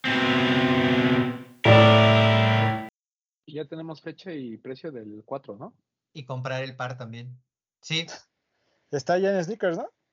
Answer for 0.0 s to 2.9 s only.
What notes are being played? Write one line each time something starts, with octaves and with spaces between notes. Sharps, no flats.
B2 C4
A2 E4 A#4 D5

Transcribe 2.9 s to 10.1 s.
Y ya tenemos fecha y precio del 4, ¿no? Y comprar el par también. Sí, Está ya en sneakers, ¿no?